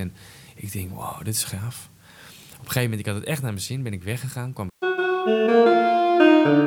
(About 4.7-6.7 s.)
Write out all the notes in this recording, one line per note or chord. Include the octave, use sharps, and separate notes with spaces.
F#4
F#4
A3
A#3
F4
D#4
D3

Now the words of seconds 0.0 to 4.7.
En ik denk, wow, dit is gaaf. Op een gegeven moment, ik had het echt naar mijn zin, ben ik weggegaan, kwam